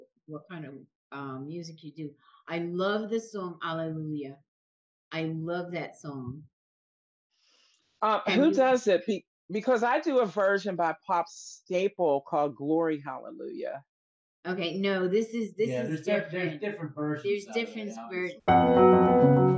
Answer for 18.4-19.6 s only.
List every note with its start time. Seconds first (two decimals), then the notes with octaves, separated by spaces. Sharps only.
18.48 F2 F#5
18.62 B3
18.77 F#3
18.93 F2
19.07 B3
19.22 C#3
19.37 F#3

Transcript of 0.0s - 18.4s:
what kind of um, music you do. I love the song Alleluia. I love that song. Uh, who you- does it? Be- because I do a version by Pop Staple called Glory Hallelujah. Okay, no, this is this yeah, is there's, di- different. there's different versions. There's different obviously.